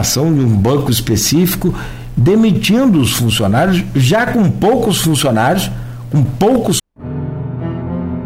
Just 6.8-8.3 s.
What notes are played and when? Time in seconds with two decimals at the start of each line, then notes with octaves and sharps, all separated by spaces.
6.99 F1 E2 B2 D3
7.58 E3
7.88 F3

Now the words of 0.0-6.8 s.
ação de um banco específico, demitindo os funcionários, já com poucos funcionários, com poucos